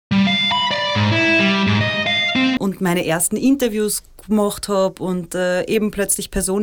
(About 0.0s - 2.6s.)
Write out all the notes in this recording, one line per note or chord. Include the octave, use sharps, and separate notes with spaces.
G3
F5
B5
D5
G#2
E4
G3
G#2
D#5
F5
C4